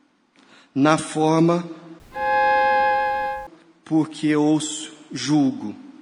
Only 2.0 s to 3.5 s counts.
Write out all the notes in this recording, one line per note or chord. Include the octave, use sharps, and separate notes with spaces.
C5 G#5